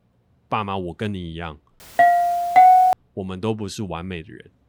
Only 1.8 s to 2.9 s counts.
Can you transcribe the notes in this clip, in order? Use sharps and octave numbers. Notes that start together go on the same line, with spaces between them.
F5
F#5